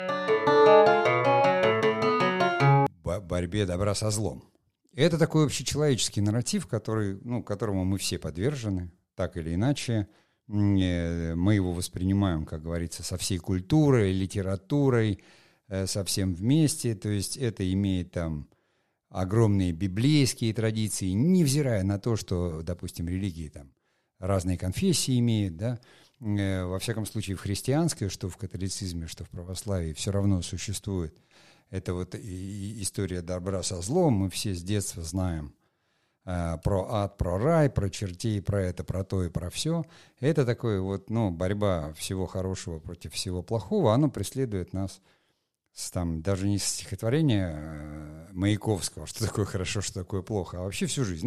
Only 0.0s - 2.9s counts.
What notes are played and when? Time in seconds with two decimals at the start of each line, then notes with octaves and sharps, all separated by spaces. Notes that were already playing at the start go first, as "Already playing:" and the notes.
Already playing: F#3
0.09 D4
0.28 A2
0.47 D4
0.66 G#3
0.86 F4
1.05 B2
1.25 C#4
1.44 F#3
1.63 A2
1.83 A2
2.02 B3
2.20 F#3
2.40 F4
2.60 C#3